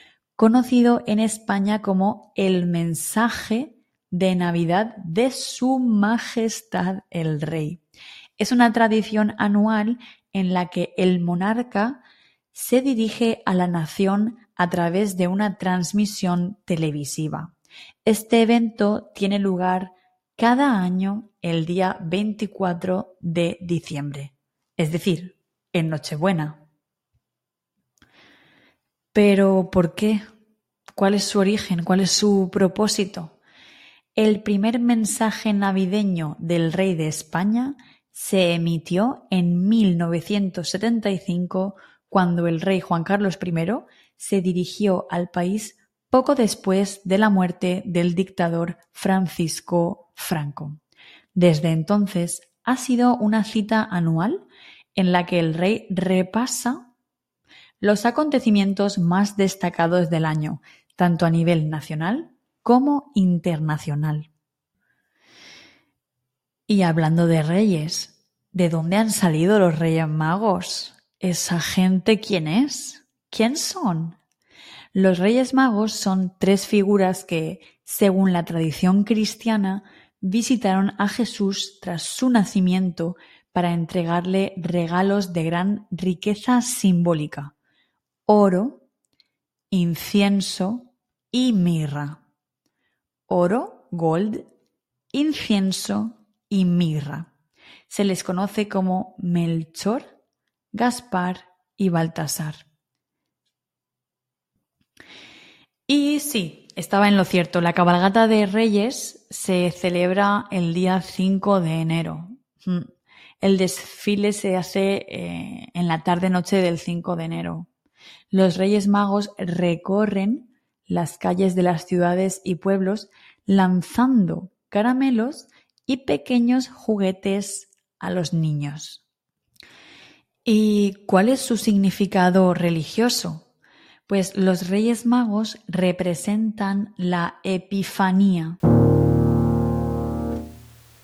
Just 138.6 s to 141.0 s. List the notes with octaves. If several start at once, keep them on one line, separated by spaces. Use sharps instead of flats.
D#2 A#2 C4